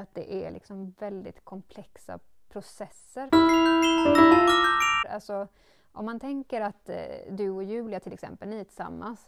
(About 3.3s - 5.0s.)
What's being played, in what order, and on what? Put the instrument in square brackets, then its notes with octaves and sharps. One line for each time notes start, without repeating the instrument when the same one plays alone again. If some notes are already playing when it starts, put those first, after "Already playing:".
[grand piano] E4 [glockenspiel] F6
[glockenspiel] C7 F7
G6
C7 E7 G7
A#5
[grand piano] D4
[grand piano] E4 [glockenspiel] E6 A#6
[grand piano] F4 [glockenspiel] A5
[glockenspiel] D6 F6 A#6
G6
D7 F7